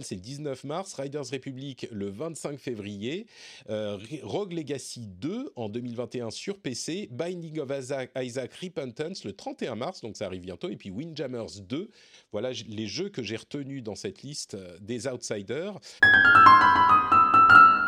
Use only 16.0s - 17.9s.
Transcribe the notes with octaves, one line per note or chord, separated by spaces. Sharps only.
G#6
G6
F6
E6
C6
B5
B5
D#6
E6
E6
F6
E6